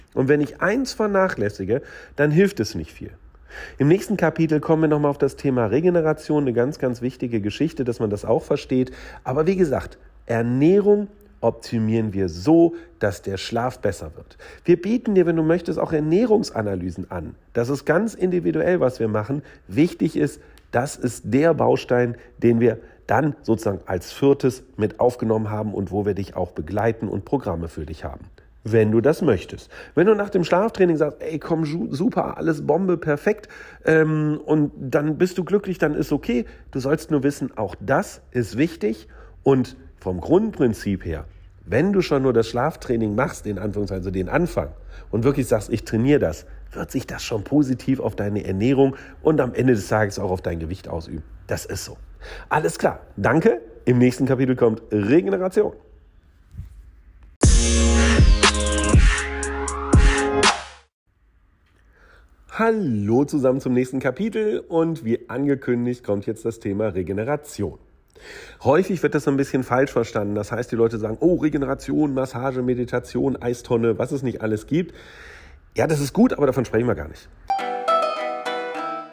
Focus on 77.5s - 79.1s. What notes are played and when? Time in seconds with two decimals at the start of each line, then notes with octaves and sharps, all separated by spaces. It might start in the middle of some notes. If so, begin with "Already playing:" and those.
Already playing: G5
77.59 E3 G3 B3
77.88 E3 G3 B3 E5
78.02 D#5
78.16 E3 G3 B3
78.45 E3 G3 B3 B4
78.74 D#3 A#3 E4